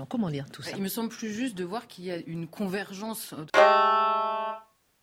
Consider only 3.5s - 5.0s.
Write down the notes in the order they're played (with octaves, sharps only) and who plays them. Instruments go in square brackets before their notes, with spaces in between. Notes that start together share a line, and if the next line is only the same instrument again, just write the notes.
[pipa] G#3 A3 G4 D#5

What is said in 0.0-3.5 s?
Comment lire tout ça? Il me semble plus juste de voir qu'il y a une convergence,